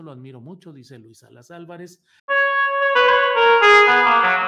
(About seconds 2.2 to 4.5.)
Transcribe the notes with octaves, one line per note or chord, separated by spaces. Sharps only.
C#5
C#5
B4
C#5
A#4
G#4
B3
A#3
F#3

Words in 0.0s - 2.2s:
Lo admiro mucho, dice Luis Salas Álvarez.